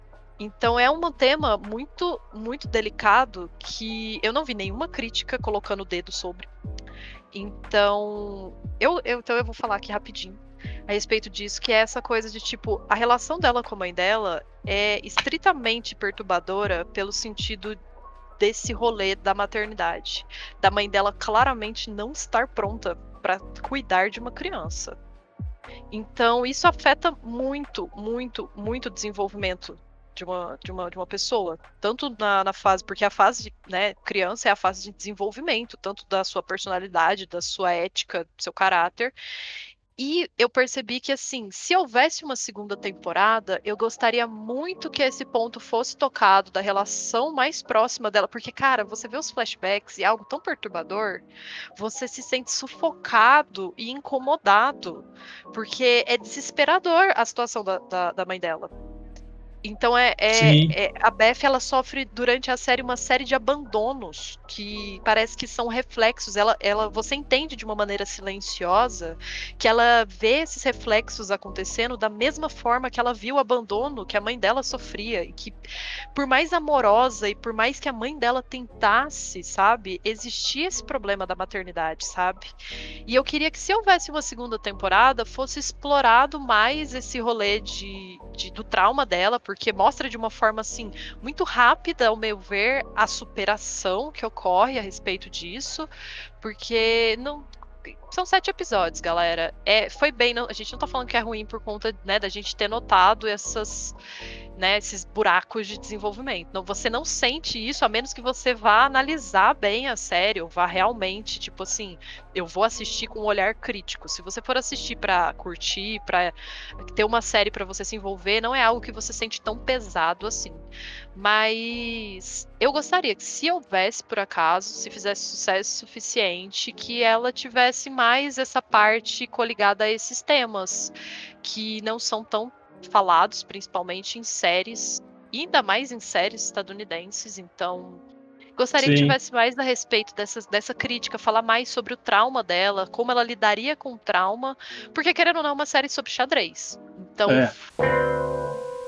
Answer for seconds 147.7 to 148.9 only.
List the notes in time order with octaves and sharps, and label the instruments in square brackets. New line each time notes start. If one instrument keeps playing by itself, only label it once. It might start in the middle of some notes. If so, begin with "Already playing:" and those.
[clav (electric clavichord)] D2 C4 [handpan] B4 C5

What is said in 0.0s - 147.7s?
Então é um tema muito, muito delicado que eu não vi nenhuma crítica colocando o dedo sobre. Então, eu, eu- então eu vou falar aqui rapidinho a respeito disso, que é essa coisa de tipo, a relação dela com a mãe dela é estritamente perturbadora pelo sentido desse rolê da maternidade. Da mãe dela claramente não estar pronta para cuidar de uma criança. Então, isso afeta muito, muito, muito o desenvolvimento de uma, de uma, de uma pessoa. Tanto na, na fase, porque a fase, né, criança é a fase de desenvolvimento, tanto da sua personalidade, da sua ética, do seu caráter. E eu percebi que, assim, se houvesse uma segunda temporada, eu gostaria muito que esse ponto fosse tocado da relação mais próxima dela. Porque, cara, você vê os flashbacks e é algo tão perturbador, você se sente sufocado e incomodado. Porque é desesperador a situação da, da, da mãe dela. Então é, é- é- a Beth ela sofre durante a série uma série de abandonos que parece que são reflexos. Ela, ela, você entende de uma maneira silenciosa que ela vê esses reflexos acontecendo da mesma forma que ela viu o abandono que a mãe dela sofria e que por mais amorosa e por mais que a mãe dela tentasse, sabe, existia esse problema da maternidade, sabe? E eu queria que se houvesse uma segunda temporada fosse explorado mais esse rolê de, de- do trauma dela, porque mostra de uma forma assim muito rápida, ao meu ver, a superação que ocorre a respeito disso, porque não são sete episódios, galera. É, foi bem, não- a gente não tá falando que é ruim por conta, né, da gente ter notado essas, né, esses buracos de desenvolvimento. Não, você não sente isso a menos que você vá analisar bem a série, ou vá realmente, tipo assim, eu vou assistir com um olhar crítico. Se você for assistir pra curtir, pra ter uma série pra você se envolver, não é algo que você sente tão pesado assim. Mas eu gostaria que, se houvesse por acaso, se fizesse sucesso suficiente, que ela tivesse mais essa parte coligada a esses temas que não são tão falados, principalmente em séries, ainda mais em séries estadunidenses. Então, gostaria que Sim. tivesse mais a respeito dessas, dessa crítica, falar mais sobre o trauma dela, como ela lidaria com o trauma, porque querendo ou não, é uma série sobre xadrez. Então, É.